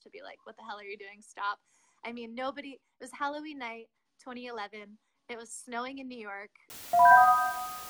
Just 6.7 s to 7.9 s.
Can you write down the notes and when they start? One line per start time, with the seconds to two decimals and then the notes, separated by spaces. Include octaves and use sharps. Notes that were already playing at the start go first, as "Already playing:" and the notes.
6.93 F5
6.99 B5
7.05 G6
7.11 F#5
7.17 D#6